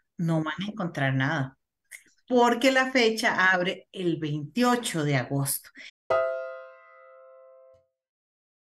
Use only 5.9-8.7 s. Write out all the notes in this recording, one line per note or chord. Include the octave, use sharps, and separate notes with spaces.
C5 E5 D#6 F6